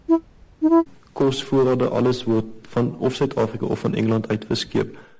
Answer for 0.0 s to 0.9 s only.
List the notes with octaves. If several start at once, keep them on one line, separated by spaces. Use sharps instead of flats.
E4
D#4
E4